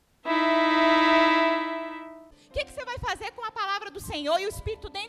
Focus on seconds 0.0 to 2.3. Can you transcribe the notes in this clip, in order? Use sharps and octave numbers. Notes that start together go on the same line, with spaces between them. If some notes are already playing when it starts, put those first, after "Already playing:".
D#4 E4 E5